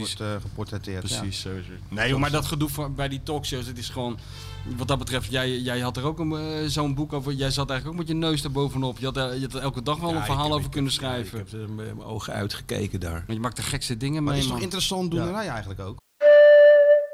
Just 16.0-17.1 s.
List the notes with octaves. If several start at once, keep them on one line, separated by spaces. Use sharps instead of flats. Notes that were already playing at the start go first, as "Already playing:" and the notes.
D5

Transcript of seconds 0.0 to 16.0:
die wordt eh, geportretteerd. Precies, het. Nee, joh, maar dat gedoe van, bij die talkshows, het is gewoon... Wat dat betreft, jij, jij had er ook zo'n boek over. Jij zat eigenlijk ook met je neus erbovenop. Je had, er- je had er elke dag wel een verhaal heb- over kunnen schrijven. Ik heb er met mijn ogen uitgekeken daar. Want je maakt de gekste dingen Maar het mee, is toch interessant doenerij eigenlijk ook.